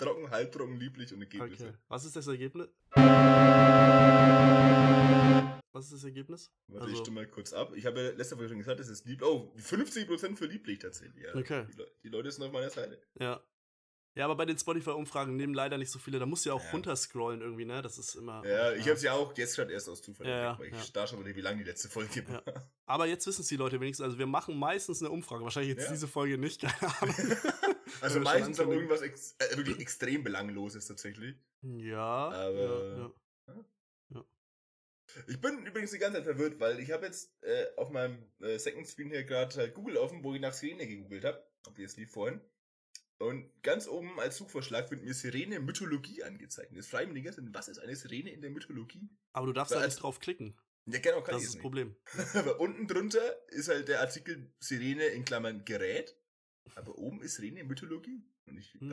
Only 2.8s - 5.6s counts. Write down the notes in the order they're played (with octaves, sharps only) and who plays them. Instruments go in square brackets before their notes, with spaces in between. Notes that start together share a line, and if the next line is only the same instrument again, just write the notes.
[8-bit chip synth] C#3 C4 [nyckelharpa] C#5 E5